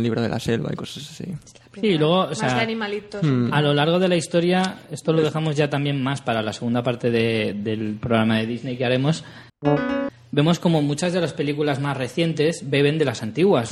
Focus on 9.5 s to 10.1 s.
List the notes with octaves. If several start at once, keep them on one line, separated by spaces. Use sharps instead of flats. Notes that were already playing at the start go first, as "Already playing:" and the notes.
D3 C#4
B3
C#4